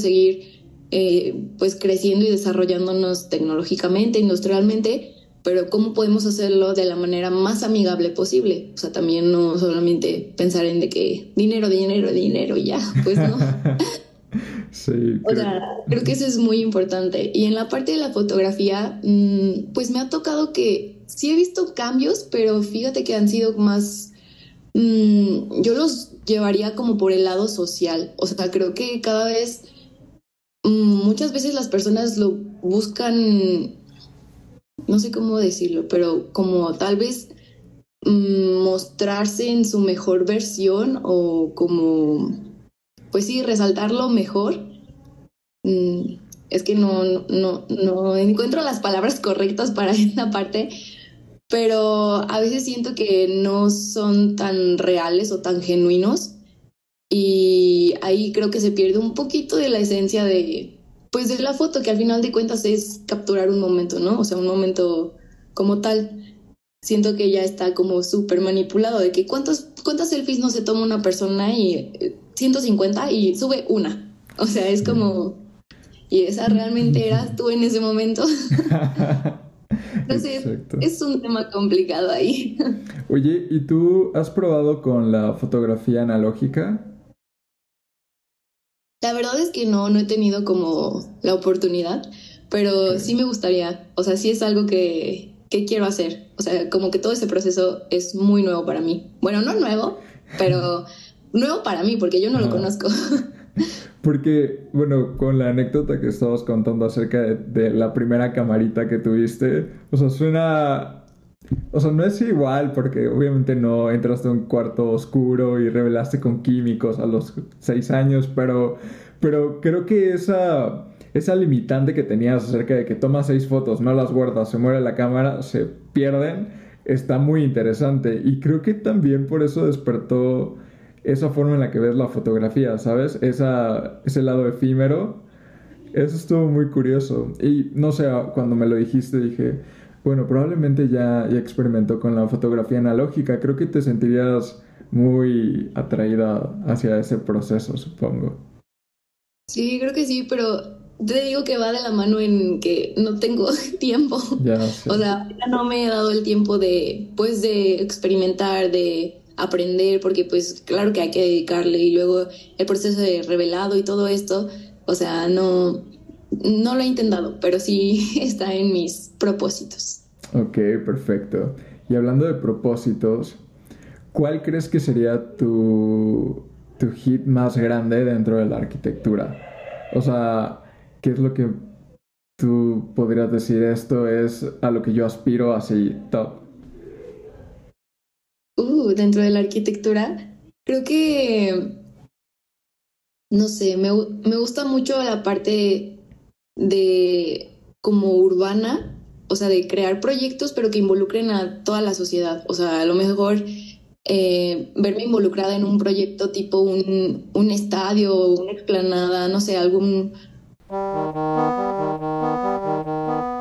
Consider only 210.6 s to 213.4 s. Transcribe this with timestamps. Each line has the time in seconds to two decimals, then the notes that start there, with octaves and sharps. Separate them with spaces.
210.71 G3
210.93 D#3
211.14 D#3
211.36 B3
211.57 G3
211.78 D#3
212.00 D#3
212.21 B3
212.43 G3
212.64 D#3
212.85 D#3
213.07 B3